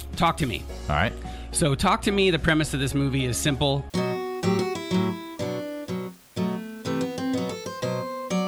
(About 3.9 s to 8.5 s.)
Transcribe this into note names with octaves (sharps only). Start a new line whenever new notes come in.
B2 F#3 F#4
A2 F#3 G4
F#4
E4
A2 F#3
B2 F#3 D4
B2 F#3
B2 F#3 A3
C3 E3 A3
B3
C4
B2 F#3 B3
A4
C5
B2 F#3 C5
F#3 D5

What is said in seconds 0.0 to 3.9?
Talk to Me. All right. So, Talk to Me. The premise of this movie is simple.